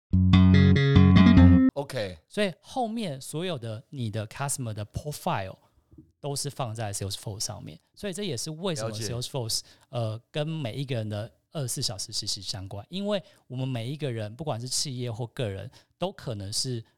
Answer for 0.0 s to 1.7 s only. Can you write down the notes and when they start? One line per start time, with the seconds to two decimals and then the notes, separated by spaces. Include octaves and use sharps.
0.13 F#2
0.33 F#2
0.54 C#3
0.76 C#3
0.95 F#2
1.16 F#2 G#3
1.26 A#3
1.36 F2 C4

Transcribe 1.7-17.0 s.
OK，所以后面所有的你的 customer 的 profile 都是放在 Salesforce 上面，所以这也是为什么 Salesforce 呃跟每一个人的二十四小时息息相关，因为我们每一个人不管是企业或个人，都可能是。